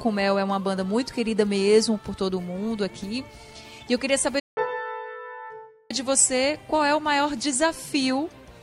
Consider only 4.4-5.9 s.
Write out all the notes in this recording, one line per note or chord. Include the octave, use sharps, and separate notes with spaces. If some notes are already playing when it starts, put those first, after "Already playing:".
A4 B4 A5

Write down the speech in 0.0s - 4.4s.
com Mel é uma banda muito querida mesmo por todo mundo aqui. E eu queria saber